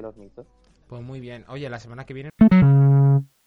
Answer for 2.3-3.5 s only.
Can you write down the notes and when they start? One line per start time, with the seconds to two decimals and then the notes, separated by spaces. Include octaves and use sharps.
2.41 A3
2.51 F#3
2.62 C#3